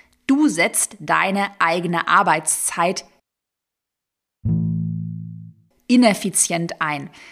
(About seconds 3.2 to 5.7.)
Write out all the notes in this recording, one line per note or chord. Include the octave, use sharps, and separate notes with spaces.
A2 E3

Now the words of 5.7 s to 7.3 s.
ineffizient ein.